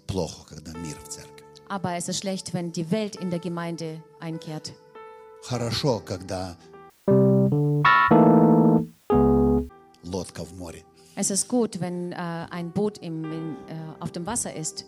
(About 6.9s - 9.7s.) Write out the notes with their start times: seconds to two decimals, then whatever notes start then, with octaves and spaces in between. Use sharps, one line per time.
7.08 C3 G3
7.52 D3
7.85 B5 C#6 E6 F6 A6 A#6
8.11 E3 A3 A#3 D#4 A4
9.10 C#2 B3 G#4